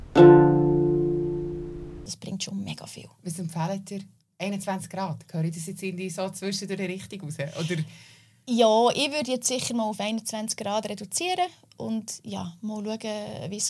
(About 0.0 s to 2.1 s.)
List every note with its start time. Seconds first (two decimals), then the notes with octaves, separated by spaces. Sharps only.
0.15 D3 F3 A4